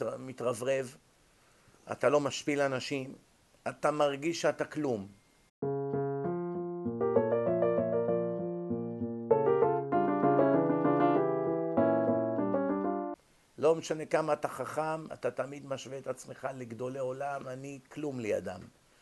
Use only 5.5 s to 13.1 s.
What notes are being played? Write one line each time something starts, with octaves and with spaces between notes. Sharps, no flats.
C#3
C#3
F3
F3
A#2
G4 A#4
A#2 A4 C#5
A#4 D5
F3 C#5 E5
A#4 D5
A#2 C#5 E5
A#4 D5
F3 A#4 D5
F3
A#2
A#2
C#3 A4 C#5
G4 A#4
C#3 F4 A4
G3 D4 F4
D4 F4
C#3 D4 F4
C#4 E4
E3 D4
D4
C#3 D4 F4
D4 F4
E3 E4 G4
E3
A#2 C#4 E4
A#2 C#4 E4
G3 D4
C#4
G3 D4
D4 F4